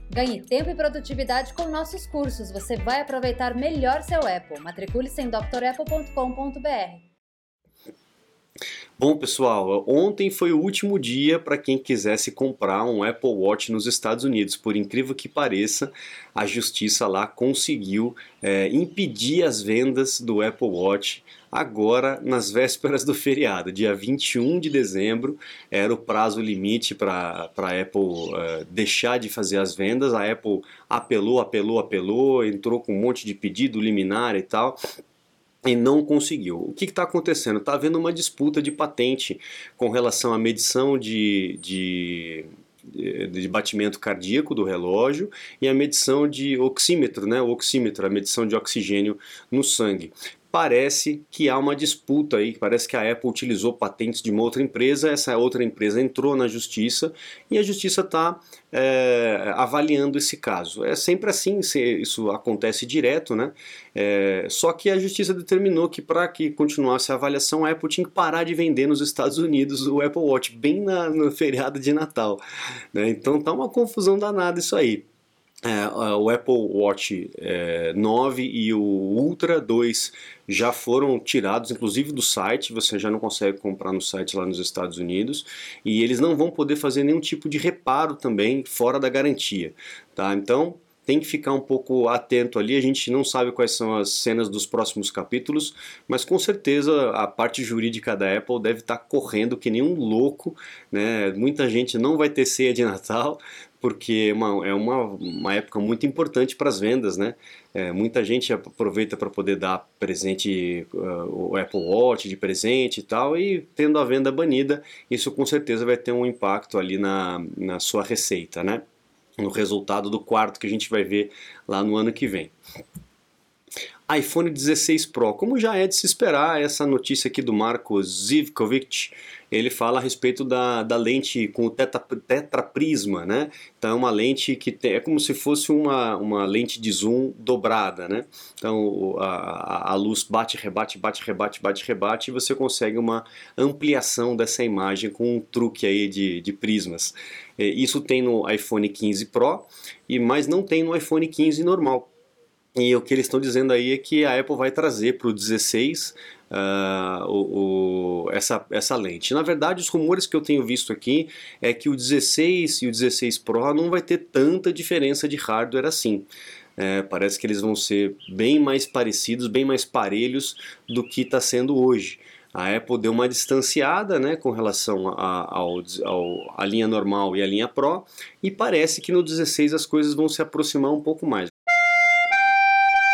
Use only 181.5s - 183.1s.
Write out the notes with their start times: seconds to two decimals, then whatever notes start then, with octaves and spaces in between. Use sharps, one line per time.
181.68 F5
182.31 G5
182.95 G5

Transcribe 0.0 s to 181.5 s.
Ganhe tempo e produtividade com nossos cursos. Você vai aproveitar melhor seu Apple. Matricule-se em drapple.com.br. Bom, pessoal, ontem foi o último dia para quem quisesse comprar um Apple Watch nos Estados Unidos. Por incrível que pareça, a justiça lá conseguiu é, impedir as vendas do Apple Watch agora nas vésperas do feriado. Dia 21 de dezembro era o prazo limite para a Apple é, deixar de fazer as vendas. A Apple apelou, apelou, apelou, entrou com um monte de pedido liminar e tal e não conseguiu. O que está acontecendo? Está havendo uma disputa de patente com relação à medição de, de, de, batimento cardíaco do relógio e a medição de oxímetro, né, o oxímetro, a medição de oxigênio no sangue parece que há uma disputa aí, parece que a Apple utilizou patentes de uma outra empresa, essa outra empresa entrou na justiça e a justiça está é, avaliando esse caso. É sempre assim, isso acontece direto, né? É, só que a justiça determinou que para que continuasse a avaliação, a Apple tinha que parar de vender nos Estados Unidos o Apple Watch, bem na, no feriado de Natal. Né? Então tá uma confusão danada isso aí. É, o Apple Watch é, 9 e o Ultra 2 já foram tirados, inclusive do site, você já não consegue comprar no site lá nos Estados Unidos, e eles não vão poder fazer nenhum tipo de reparo também fora da garantia. Tá? Então, tem que ficar um pouco atento ali. A gente não sabe quais são as cenas dos próximos capítulos, mas com certeza a parte jurídica da Apple deve estar correndo que nem um louco. Né? Muita gente não vai ter ceia de Natal, porque é uma, é uma, uma época muito importante para as vendas, né? É, muita gente aproveita para poder dar presente, uh, o Apple Watch de presente e tal, e tendo a venda banida, isso com certeza vai ter um impacto ali na, na sua receita, né? No resultado do quarto que a gente vai ver lá no ano que vem iPhone 16 Pro. Como já é de se esperar, essa notícia aqui do Marco Zivkovic, ele fala a respeito da, da lente com o tetra, tetraprisma, né? Então é uma lente que tem, é como se fosse uma, uma lente de zoom dobrada, né? Então a, a luz bate, rebate, bate, rebate, bate, rebate e você consegue uma ampliação dessa imagem com um truque aí de, de prismas. Isso tem no iPhone 15 Pro, e mas não tem no iPhone 15 normal. E o que eles estão dizendo aí é que a Apple vai trazer para o 16 uh, o, essa, essa lente. Na verdade, os rumores que eu tenho visto aqui é que o 16 e o 16 Pro não vai ter tanta diferença de hardware assim. É, parece que eles vão ser bem mais parecidos, bem mais parelhos do que está sendo hoje. A Apple deu uma distanciada né, com relação à linha normal e a linha Pro, e parece que no 16 as coisas vão se aproximar um pouco mais.